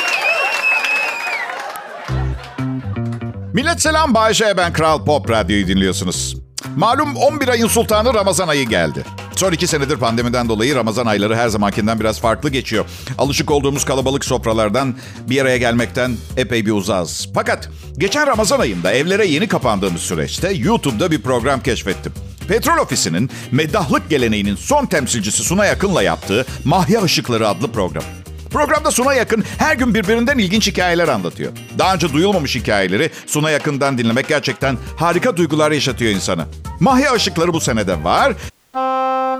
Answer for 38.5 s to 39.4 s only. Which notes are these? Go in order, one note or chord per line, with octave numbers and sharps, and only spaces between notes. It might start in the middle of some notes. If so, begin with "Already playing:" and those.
C4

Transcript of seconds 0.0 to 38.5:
Millet selam Bayşe ben Kral Pop Radyo'yu dinliyorsunuz. Malum 11 ayın sultanı Ramazan ayı geldi. Son iki senedir pandemiden dolayı Ramazan ayları her zamankinden biraz farklı geçiyor. Alışık olduğumuz kalabalık sofralardan bir araya gelmekten epey bir uzağız. Fakat geçen Ramazan ayında evlere yeni kapandığımız süreçte YouTube'da bir program keşfettim. Petrol Ofisi'nin meddahlık geleneğinin son temsilcisi Suna Yakın'la yaptığı Mahya Işıkları adlı program. Programda Suna Yakın her gün birbirinden ilginç hikayeler anlatıyor. Daha önce duyulmamış hikayeleri Suna Yakın'dan dinlemek gerçekten harika duygular yaşatıyor insana. Mahya Işıkları bu senede var.